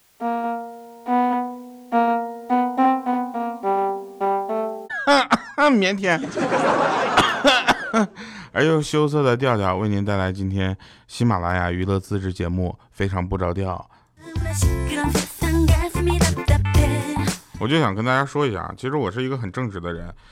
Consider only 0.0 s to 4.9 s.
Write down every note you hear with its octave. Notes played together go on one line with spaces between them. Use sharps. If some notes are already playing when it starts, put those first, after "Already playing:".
A#3
B3
A#3
B3
C4
B3
A#3
G3
G3
A3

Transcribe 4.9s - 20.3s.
腼腆。而又羞涩的调调，为您带来今天喜马拉雅娱乐自制节目《非常不着调》。我就想跟大家说一下，其实我是一个很正直的人，